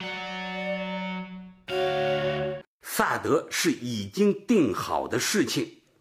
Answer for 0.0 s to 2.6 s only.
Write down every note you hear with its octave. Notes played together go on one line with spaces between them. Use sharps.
F#3 D5 F#5
D2 F#4 C#5 F5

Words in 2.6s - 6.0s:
萨德是已经定好的事情。